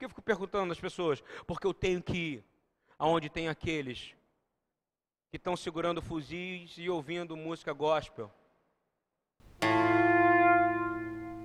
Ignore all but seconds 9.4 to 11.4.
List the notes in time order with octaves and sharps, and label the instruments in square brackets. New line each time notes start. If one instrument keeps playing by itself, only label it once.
[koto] A2 [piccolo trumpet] F4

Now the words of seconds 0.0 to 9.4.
Por que eu fico perguntando às pessoas? Porque eu tenho que ir aonde tem aqueles que estão segurando fuzis e ouvindo música gospel.